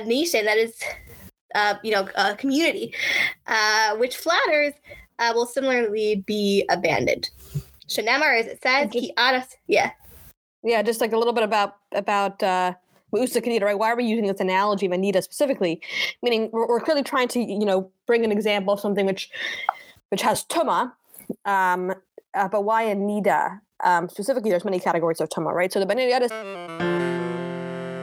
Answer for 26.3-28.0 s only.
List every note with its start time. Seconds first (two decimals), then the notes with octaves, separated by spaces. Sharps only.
26.30 A3
26.43 G3
26.55 F3
26.68 E3
26.80 D3 F3
26.99 C3
27.18 B2
27.38 C3